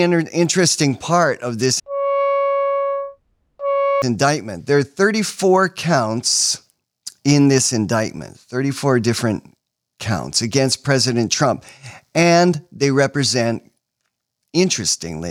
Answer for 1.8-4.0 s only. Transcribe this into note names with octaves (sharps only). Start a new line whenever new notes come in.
C#5
C#5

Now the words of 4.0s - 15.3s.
indictment. There are 34 counts in this indictment, 34 different counts against President Trump. And they represent, interestingly